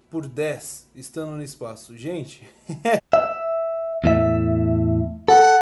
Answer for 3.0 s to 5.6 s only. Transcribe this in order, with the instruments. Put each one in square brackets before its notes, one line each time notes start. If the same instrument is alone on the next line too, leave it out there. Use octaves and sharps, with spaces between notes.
[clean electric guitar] E5
E2 A2 E5
[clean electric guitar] A4 [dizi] F#5